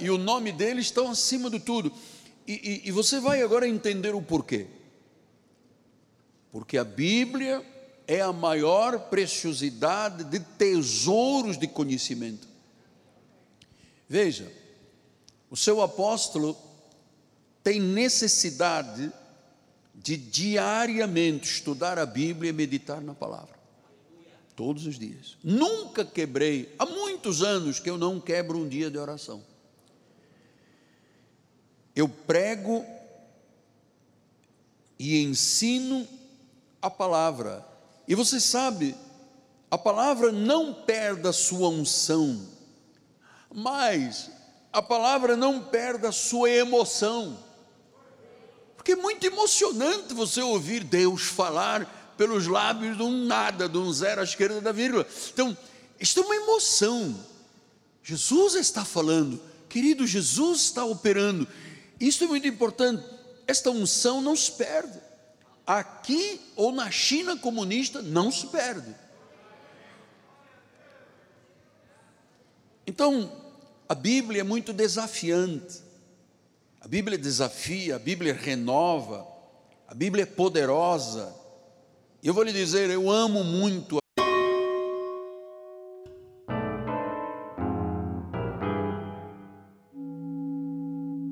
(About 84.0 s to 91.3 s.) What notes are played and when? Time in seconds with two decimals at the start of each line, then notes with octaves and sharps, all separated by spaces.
84.17 F#4 D#5 C6 C#6
86.48 B1 G#2 A3 D5
86.87 D4 D#4 A4 B4 C5
87.58 F2 G#2
88.33 A#1 F#3 E4 G4 A#4
88.61 G2 E3 G#4 G5 G#5
89.94 E3 C#4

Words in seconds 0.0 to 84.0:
e o nome dele estão acima de tudo. E, e, e você vai agora entender o porquê. Porque a Bíblia é a maior preciosidade de tesouros de conhecimento. Veja, o seu apóstolo tem necessidade de diariamente estudar a Bíblia e meditar na palavra. Todos os dias. Nunca quebrei, há muitos anos que eu não quebro um dia de oração. Eu prego e ensino a palavra e você sabe, a palavra não perde a sua unção, mas a palavra não perde a sua emoção. Porque é muito emocionante você ouvir Deus falar pelos lábios de um nada, de um zero à esquerda da vírgula. Então, isto é uma emoção. Jesus está falando, querido, Jesus está operando. Isso é muito importante. Esta unção não se perde aqui ou na China comunista não se perde. Então, a Bíblia é muito desafiante. A Bíblia desafia, a Bíblia renova, a Bíblia é poderosa. E eu vou lhe dizer, eu amo muito